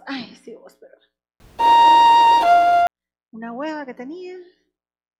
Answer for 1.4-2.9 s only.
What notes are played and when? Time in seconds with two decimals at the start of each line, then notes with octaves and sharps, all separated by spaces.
1.62 A#5
2.46 F5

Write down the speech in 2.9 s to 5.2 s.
una hueva que tenía.